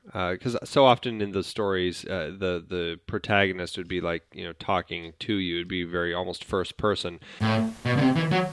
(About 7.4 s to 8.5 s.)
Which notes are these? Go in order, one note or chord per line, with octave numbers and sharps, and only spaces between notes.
A2
B2
D3
C3
E3
F#3